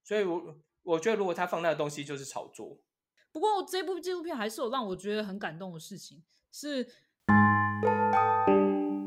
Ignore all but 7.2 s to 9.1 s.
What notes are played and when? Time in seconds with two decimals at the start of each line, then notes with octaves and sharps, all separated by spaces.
7.29 G#2 G#5 C6 A6
7.83 A4 B4 A5
8.13 G5 A5 D#6
8.47 G3 D4